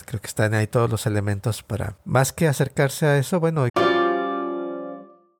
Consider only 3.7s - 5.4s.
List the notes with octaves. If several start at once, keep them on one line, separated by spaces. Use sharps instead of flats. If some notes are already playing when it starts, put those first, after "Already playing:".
F3 G3 C#4 F4 F#4 D5